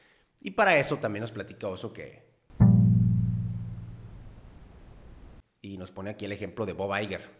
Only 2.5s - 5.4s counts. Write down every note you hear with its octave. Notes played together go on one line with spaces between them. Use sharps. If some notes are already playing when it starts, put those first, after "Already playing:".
G1 A#2 F3 G3